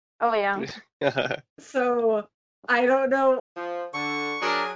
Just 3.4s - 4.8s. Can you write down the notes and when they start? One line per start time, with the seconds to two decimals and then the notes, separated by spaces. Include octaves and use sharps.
3.56 F3
3.94 D3 C#6
4.41 F#3 D4 F#4 G#4 A#4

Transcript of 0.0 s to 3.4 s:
Oh yeah. So I don't know.